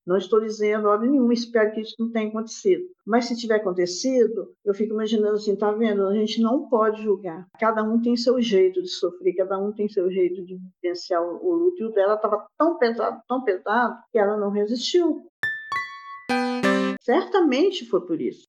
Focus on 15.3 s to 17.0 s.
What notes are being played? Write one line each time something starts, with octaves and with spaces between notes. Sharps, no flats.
A6
C#6 B6
B3 G5
G3 C4 D5 A6